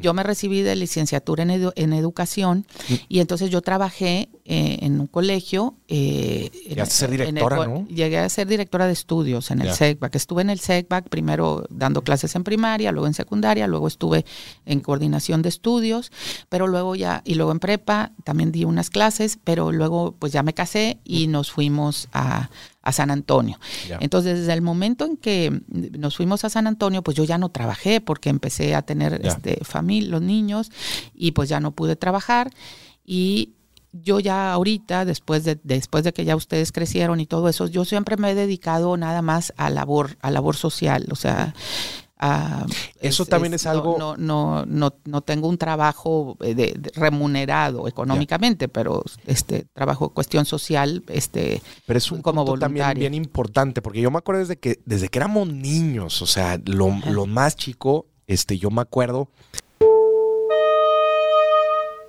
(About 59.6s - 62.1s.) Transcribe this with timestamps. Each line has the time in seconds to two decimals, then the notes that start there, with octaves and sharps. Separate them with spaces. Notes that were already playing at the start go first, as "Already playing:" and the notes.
59.81 A4
60.50 D#5